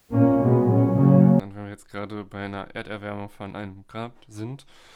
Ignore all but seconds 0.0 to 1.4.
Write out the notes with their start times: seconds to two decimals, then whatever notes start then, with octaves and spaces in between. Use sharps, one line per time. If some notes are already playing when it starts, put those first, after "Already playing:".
0.11 A#2 A#3 C#4
0.39 B2 G#3 B3
0.67 A#2 F#3 C#4
0.95 C#3 F#3 A#3 C#4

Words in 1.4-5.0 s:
Und wenn wir jetzt gerade bei einer Erderwärmung von einem Grad sind,